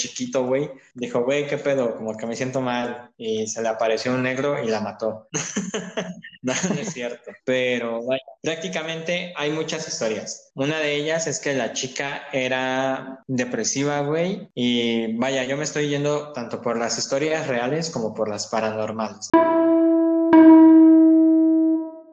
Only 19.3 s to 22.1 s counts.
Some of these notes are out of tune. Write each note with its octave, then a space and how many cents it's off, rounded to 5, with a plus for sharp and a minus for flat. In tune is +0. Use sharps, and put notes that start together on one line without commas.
E4 -5
E4 -45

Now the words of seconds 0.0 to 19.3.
chiquito, güey. Dijo, güey, ¿qué pedo? Como que me siento mal. Y se le apareció un negro y la mató. no, no es cierto. Pero vaya, prácticamente hay muchas historias. Una de ellas es que la chica era depresiva, güey. Y vaya, yo me estoy yendo tanto por las historias reales como por las paranormales,